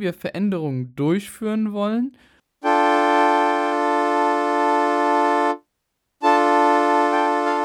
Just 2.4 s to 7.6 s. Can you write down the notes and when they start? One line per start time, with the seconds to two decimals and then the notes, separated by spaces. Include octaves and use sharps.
2.64 D4 F4 A4 G5
6.23 D4 F4 A4 A5
7.12 G5
7.46 F5